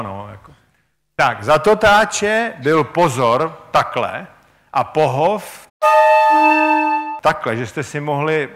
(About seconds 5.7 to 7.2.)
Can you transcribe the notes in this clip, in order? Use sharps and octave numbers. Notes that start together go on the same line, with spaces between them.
D#5 A5
D#4